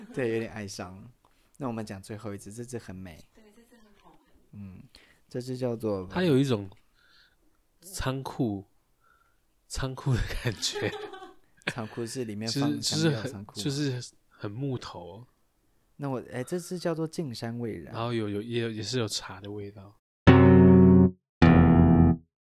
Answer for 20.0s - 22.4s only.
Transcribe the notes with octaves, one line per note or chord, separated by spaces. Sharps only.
F#2 C3 F#3
F1 E2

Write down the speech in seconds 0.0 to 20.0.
对，有点哀伤。那我们讲最后一支，这支很美。对，这支很好闻。嗯，这支叫做它有一种仓库仓库的感觉，仓库是里面放就是很就是很木头。那我哎，这支叫做净山蔚然，然后有有也有也是有茶的味道。